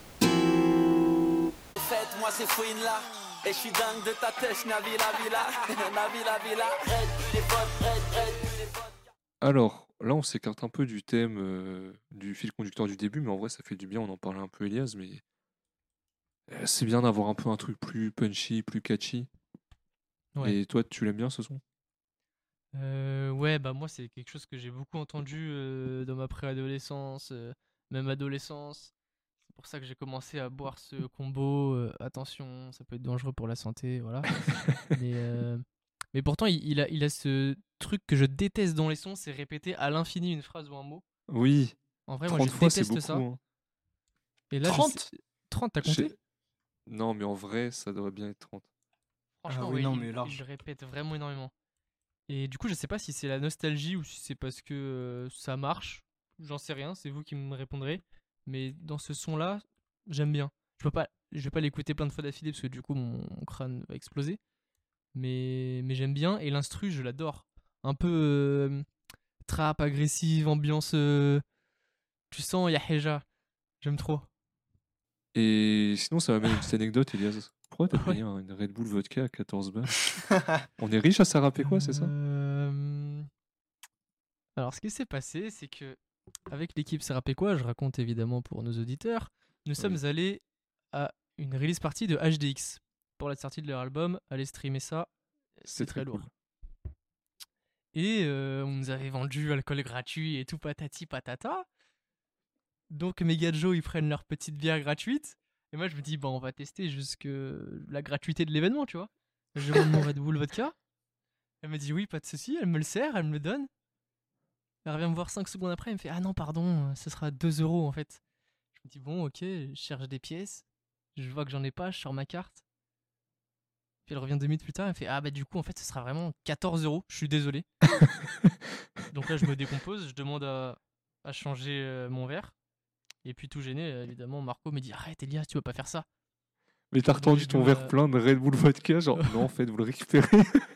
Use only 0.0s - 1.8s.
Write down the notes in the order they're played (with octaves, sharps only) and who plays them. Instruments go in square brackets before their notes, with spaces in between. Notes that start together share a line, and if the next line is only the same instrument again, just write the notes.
[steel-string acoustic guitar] E3 F3 A#3 C4 E4 F#4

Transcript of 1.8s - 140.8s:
Au fait, moi c'est Fouine là, et je suis dingue de ta tèche, Navila Villa, Navila Villa, Red Bull et vodka, Red, Red Bull et vodka. Alors, là, on s'écarte un peu du thème euh, du fil conducteur du début, mais en vrai, ça fait du bien. On en parlait un peu, Elias, mais euh, c'est bien d'avoir un peu un truc plus punchy, plus catchy. Ouais. Et toi, tu l'aimes bien ce son? Euh, ouais, bah moi c'est quelque chose que j'ai beaucoup entendu euh, dans ma préadolescence, euh, même adolescence. C'est pour ça que j'ai commencé à boire ce combo. euh, attention, ça peut être dangereux pour la santé, voilà. mais, euh, mais pourtant, il, il a, il a ce truc que je déteste dans les sons, c'est répéter à l'infini une phrase ou un mot. Oui, En vrai, moi 30 je fois, déteste beaucoup. ça. hein. Et là, je 30? sais- 30, t'as Je compté? Non, mais en vrai, ça devrait bien être 30. Franchement, Ah oui, ouais, non, il, mais large. il le répète vraiment énormément. Et du coup, je sais pas si c'est la nostalgie ou si c'est parce que euh, ça marche. J'en sais rien, c'est vous qui me répondrez. Mais dans ce son-là, j'aime bien. Je peux pas, je vais pas l'écouter plein de fois d'affilée parce que du coup, mon, mon crâne va exploser. Mais, mais j'aime bien. Et l'instru, je l'adore. Un peu euh, trap, agressive, ambiance. euh, tu sens Yaheja. J'aime trop. Et sinon, ça m'amène une petite anecdote, Elias. Pourquoi t'as payé un- une Red Bull vodka à 14 balles On est riche à s'arraper quoi, c'est ça Euh, Alors, ce qui s'est passé, c'est que avec l'équipe quoi je raconte évidemment pour nos auditeurs, nous sommes allés à une release party de HDX pour la sortie de leur album. Allez streamer ça, c'est très très lourd. Et euh, on nous avait vendu alcool gratuit et tout patati patata. Donc de Joe, ils prennent leur petite bière gratuite. Et moi je me dis, bon, on va tester jusque la gratuité de l'événement, tu vois. Je demande mon Red Bull vodka. Elle me dit oui, pas de souci. Elle me le sert, elle me le donne. Elle revient me voir 5 secondes après, elle me fait Ah non, pardon, ce sera 2 euros en fait. Je me dis Bon, ok, je cherche des pièces. Je vois que j'en ai pas, je sors ma carte. Puis elle revient deux minutes plus tard, elle me fait Ah bah du coup, en fait, ce sera vraiment 14 euros. Je suis désolé. Donc là, je me décompose, je demande à, à changer euh, mon verre. Et puis tout gêné, euh, évidemment, Marco me dit Arrête, Elias, tu vas pas faire ça. Mais t'as retendu ton verre plein de Red Bull vodka, genre non, en fait, vous le récupérez.